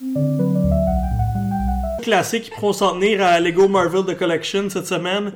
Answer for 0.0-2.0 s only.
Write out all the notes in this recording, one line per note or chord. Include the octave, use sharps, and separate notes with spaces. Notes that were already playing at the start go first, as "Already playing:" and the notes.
Already playing: C4
D3 D5
F#3 B4
D5
D2
E5
B1 F#5
G5
A2
F#5
G3 F#5
G5
B1
F#5
E5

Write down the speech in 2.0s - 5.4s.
classiques, ils pourront s'en tenir à Lego Marvel The Collection cette semaine.